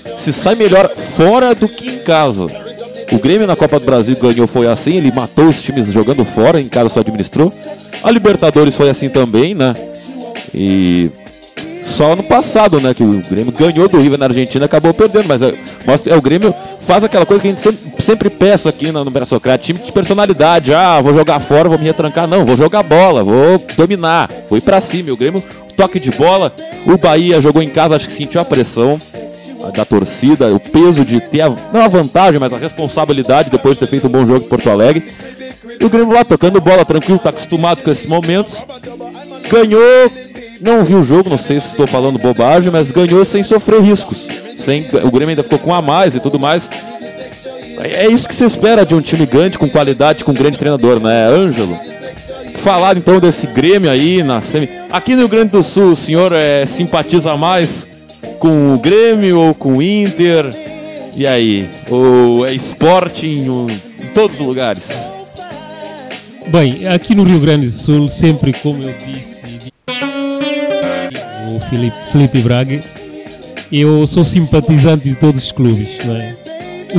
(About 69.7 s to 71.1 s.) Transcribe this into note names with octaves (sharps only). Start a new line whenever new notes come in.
B3
C#4
D4
G4
F2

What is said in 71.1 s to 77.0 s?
o Felipe, Felipe Braga. Eu sou simpatizante de todos os clubes, é?